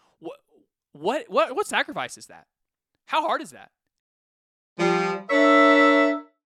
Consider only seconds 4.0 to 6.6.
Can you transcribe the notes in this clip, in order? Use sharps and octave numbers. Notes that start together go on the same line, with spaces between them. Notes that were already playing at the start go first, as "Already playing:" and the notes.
F3 G3
D4 A#4 C#5 E5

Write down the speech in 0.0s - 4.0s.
What what what what sacrifice is that? How hard is that?